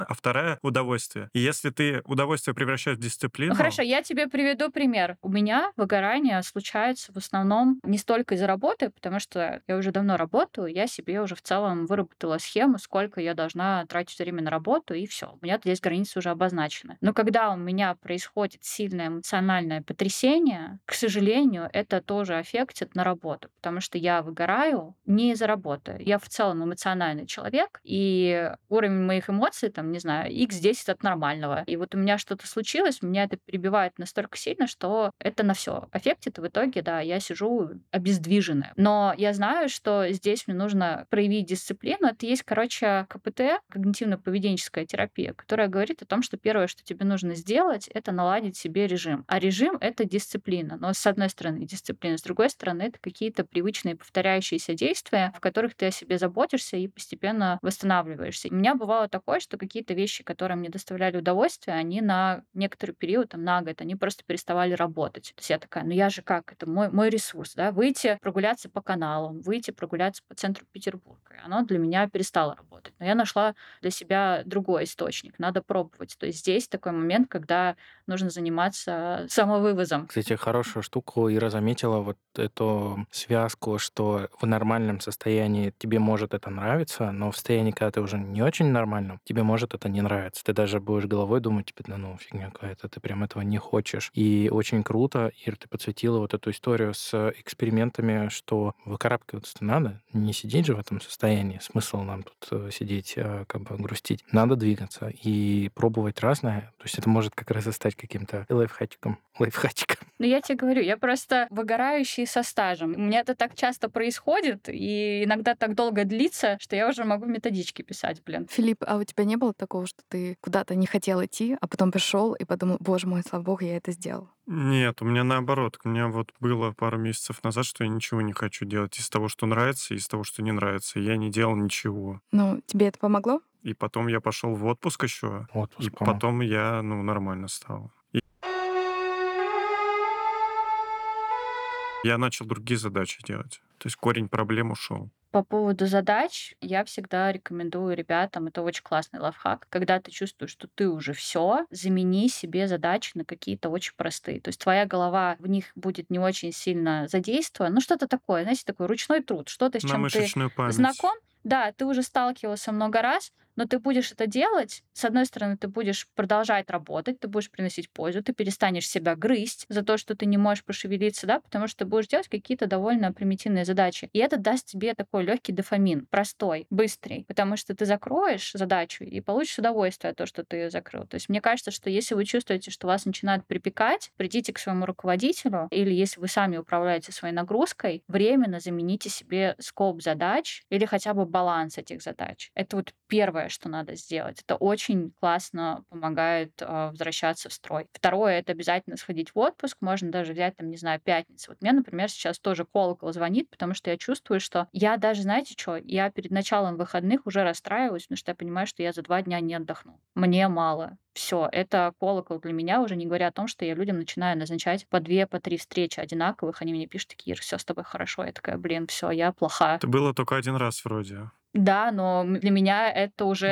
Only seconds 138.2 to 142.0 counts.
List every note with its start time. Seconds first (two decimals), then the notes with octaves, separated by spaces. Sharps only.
138.43 F#4
138.75 F#4
139.39 G#4
140.03 A4
140.67 A4
141.31 B4